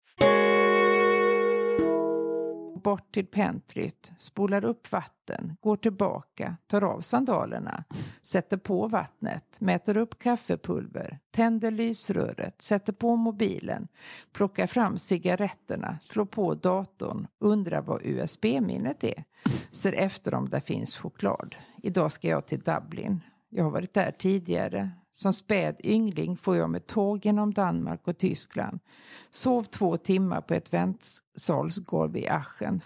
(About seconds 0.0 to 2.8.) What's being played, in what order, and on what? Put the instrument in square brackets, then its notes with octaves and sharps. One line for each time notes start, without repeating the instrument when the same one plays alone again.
[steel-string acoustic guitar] G#3 [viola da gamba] F#4 [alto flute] A#4 [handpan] C#5
[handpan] E4